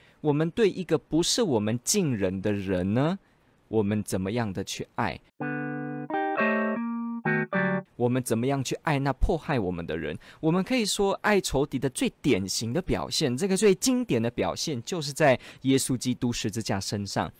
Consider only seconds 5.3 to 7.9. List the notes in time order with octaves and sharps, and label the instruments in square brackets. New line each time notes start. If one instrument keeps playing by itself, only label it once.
[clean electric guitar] D3 B3
D#4 G4
A3 G4 C5 C#5 D#5 E5
A#3
D#3 A3 B3 F#4
D2 B2 F#3 G3 D5